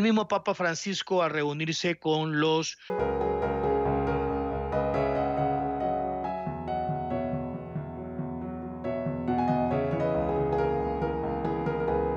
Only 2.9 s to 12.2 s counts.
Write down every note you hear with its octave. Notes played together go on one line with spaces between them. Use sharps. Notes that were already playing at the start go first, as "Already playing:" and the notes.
Already playing: F#3 G#4 B4
C#2 A#4
F#3 G#4
C#2 A#4
C#3 G#4
C#2
C#3 A#4
C#2
C#2
C#2 B4 D#5
C#3 C#5 E5
C#2 D#5 F#5
C#3 D#5 F#5
C#3
F#3 D#5 F#5
F#3
F#3 E5 G#5
E2
F#3 D#5 F#5
E2
B2 C#5 E5
E2
E2
E2
F#3
E2
F#3
F#3
B2 C#5 E5
E2
B2 F#5
G#5
E2 D#5 F#5
C#3 C#5 E5
E3 C#5
B4 D#5
C#2
G#4
C#3
G#4
A#3 A#4
C#2
E3 A#4
C#2
E3 G#4
E3 A#4
A#4
C#2 G#4 B4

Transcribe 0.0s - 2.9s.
mismo Papa Francisco al reunirse con los